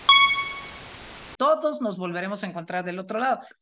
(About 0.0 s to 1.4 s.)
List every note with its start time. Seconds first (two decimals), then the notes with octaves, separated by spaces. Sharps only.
0.09 C#6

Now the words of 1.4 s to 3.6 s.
Todos nos volveremos a encontrar del otro lado.